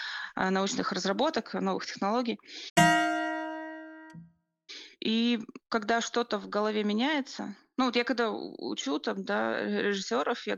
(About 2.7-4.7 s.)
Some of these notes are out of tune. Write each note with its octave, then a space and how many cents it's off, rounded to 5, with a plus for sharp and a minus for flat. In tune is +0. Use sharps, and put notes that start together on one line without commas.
D#4 +30 F5 +0